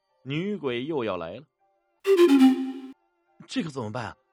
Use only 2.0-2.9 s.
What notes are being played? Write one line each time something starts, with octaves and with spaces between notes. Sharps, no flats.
G4
F4
C#4
C4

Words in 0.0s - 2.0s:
女鬼又要来了，